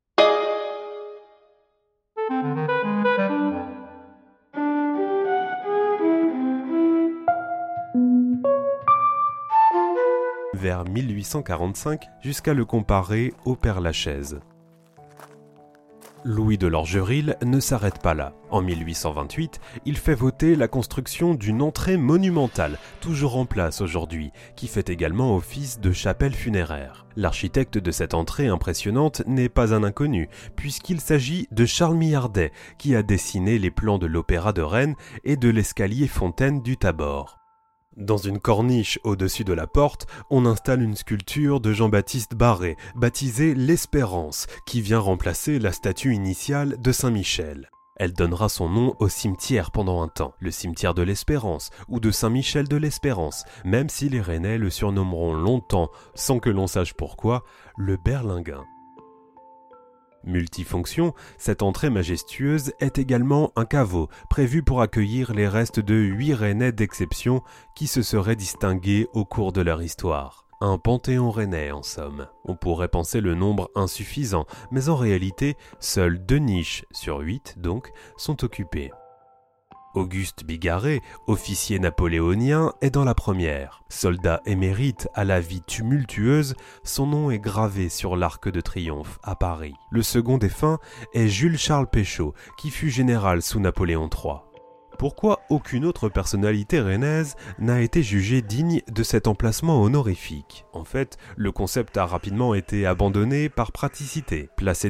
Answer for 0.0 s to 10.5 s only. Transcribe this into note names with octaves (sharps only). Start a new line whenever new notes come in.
G#4 D5 D#5 F5
A4
C4
D3
D#3
B4
G#3
B4
G3
D4
F2
D4
G4
F#5
G#4
E4
C4
E4
F5
B3
C#5
D6
A5
F4
B4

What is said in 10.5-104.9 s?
vers 1845 jusqu'à le comparer au Père Lachaise. Louis de Lorgeril ne s'arrête pas là. En 1828, il fait voter la construction d'une entrée monumentale, toujours en place aujourd'hui, qui fait également office de chapelle funéraire. L'architecte de cette entrée impressionnante n'est pas un inconnu, puisqu'il s'agit de Charles Millardet, qui a dessiné les plans de l'Opéra de Rennes et de l'escalier fontaine du Tabor. Dans une corniche au-dessus de la porte, on installe une sculpture de Jean-Baptiste Barré, baptisée l'Espérance, qui vient remplacer la statue initiale de Saint-Michel. Elle donnera son nom au cimetière pendant un temps, le cimetière de l'Espérance ou de Saint-Michel de l'Espérance, même si les Rennais le surnommeront longtemps, sans que l'on sache pourquoi, le Berlinguin. Multifonction, cette entrée majestueuse est également un caveau prévu pour accueillir les restes de huit rennais d'exception qui se seraient distingués au cours de leur histoire. Un panthéon rennais en somme. On pourrait penser le nombre insuffisant, mais en réalité, seules deux niches sur huit donc sont occupées. Auguste Bigarré, officier napoléonien, est dans la première. Soldat émérite à la vie tumultueuse, son nom est gravé sur l'Arc de Triomphe à Paris. Le second défunt est Jules Charles Péchaud, qui fut général sous Napoléon III pourquoi aucune autre personnalité rennaise n'a été jugée digne de cet emplacement honorifique? En fait, le concept a rapidement été abandonné par praticité. Placer